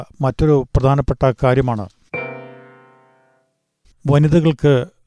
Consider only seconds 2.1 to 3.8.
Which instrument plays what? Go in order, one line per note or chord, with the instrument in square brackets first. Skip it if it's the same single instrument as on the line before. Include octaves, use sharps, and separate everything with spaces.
[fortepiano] C3 A#3 B3 [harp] D7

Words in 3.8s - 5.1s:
വനിതകൾക്ക്